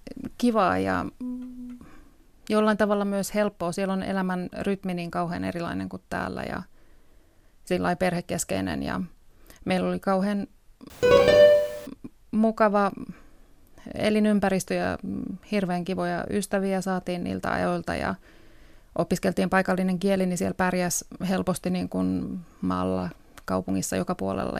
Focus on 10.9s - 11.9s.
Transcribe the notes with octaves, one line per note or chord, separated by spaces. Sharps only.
B4
C#5
G5
D5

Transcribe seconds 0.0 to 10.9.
kivaa ja jollain tavalla myös helppoa. Siellä on elämän rytmi niin kauhean erilainen kuin täällä ja sillä perhekeskeinen. Ja meillä oli kauhean